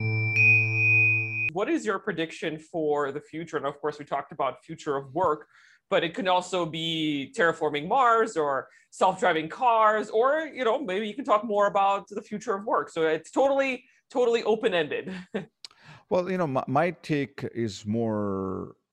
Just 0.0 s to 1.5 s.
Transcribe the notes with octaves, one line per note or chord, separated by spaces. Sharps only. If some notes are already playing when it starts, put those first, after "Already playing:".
Already playing: A2 D7
A2 D#7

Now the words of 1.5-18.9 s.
what is your prediction for the future? And of course, we talked about future of work, but it can also be terraforming Mars or self-driving cars, or you know, maybe you can talk more about the future of work. So it's totally, totally open-ended. well, you know, my, my take is more